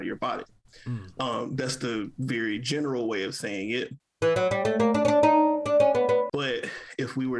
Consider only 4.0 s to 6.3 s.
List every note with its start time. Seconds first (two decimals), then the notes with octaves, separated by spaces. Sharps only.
4.22 E3
4.36 F#3
4.51 G3
4.65 A3
4.80 A#3
4.94 D4
5.05 C#4
5.08 D4
5.23 D#4
5.66 D4
5.80 C#4
5.95 B3
6.09 B3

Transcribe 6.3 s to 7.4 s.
But if we were